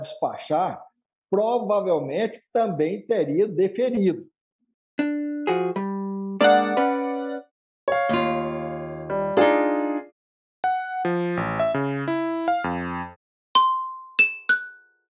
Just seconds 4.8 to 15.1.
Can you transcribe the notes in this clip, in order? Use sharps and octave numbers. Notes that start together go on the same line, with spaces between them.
D4
F3 F#4 G#4
G3
G#3 A#3 D4 D5 F#5
C#4 B4
C#5 F5
D#2 F4
G3
D4 D#4 F4 G#4 D5
F#5
F3
A1
E5
C#3
E4
F5
F2
C6
E7
F#6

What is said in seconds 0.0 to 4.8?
despachar, provavelmente também teria deferido.